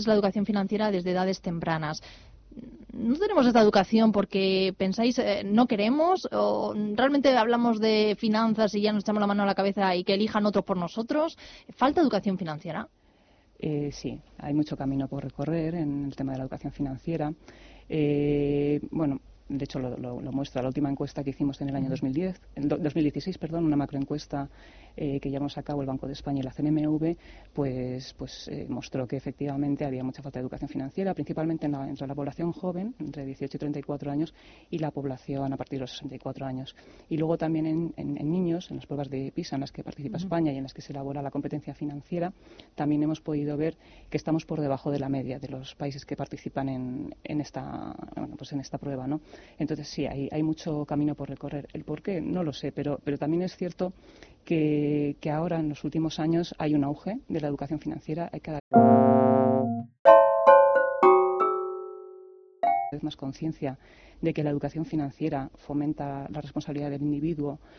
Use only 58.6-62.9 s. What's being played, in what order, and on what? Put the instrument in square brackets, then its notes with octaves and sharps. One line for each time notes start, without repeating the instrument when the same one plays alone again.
[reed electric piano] A2 A#3 F5 [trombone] C3
[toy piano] C#5 D#5 E5 A5 A#5 C6
C5 C#5 A5 C6
C5
F#4 G5 A#5 C#6 D#6
G#4 E6
F5 G5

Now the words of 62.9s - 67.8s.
vez más conciencia de que la educación financiera fomenta la responsabilidad del individuo,